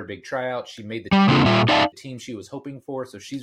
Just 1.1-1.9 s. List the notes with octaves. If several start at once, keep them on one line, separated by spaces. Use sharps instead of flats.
G3
C#3 A#3 C4 D4 F4 A4
A#2 G3 F4 E5
D#4 D5 E5 F5 G#5 A5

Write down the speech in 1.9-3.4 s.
team she was hoping for, so she's